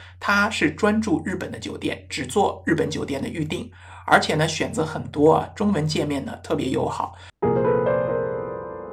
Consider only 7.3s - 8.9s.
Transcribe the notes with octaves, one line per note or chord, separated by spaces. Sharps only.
C2 A#2 F3 G#4 A#4
C5
A4 B4
C5 D5
A#4 C5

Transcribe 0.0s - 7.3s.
他是专注日本的酒店，只做日本酒店的预订，而且呢选择很多，啊，中文界面呢特别友好，